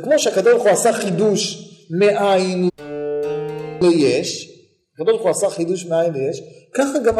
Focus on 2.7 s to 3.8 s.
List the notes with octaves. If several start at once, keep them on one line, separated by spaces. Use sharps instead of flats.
D3 D4
D#3 D#4
A#3
C4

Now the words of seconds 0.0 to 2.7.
כמו שהקדוש ברוך הוא עשה חידוש מאין